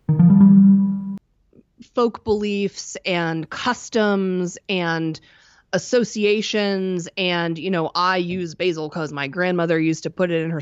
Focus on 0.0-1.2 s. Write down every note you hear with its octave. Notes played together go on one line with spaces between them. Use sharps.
D#3
F3
G3
G3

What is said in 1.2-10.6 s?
folk beliefs and customs and associations. And you know i use basil because my grandmother used to put it in her